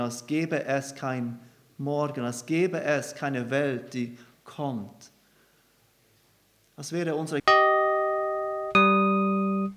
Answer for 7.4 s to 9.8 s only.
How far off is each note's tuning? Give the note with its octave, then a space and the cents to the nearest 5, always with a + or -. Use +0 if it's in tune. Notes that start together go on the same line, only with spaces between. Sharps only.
G4 -20 D#5 +0
G3 -10 D#6 -5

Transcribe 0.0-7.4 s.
als gäbe es kein Morgen, als gäbe es keine Welt, die kommt. Als wäre unsere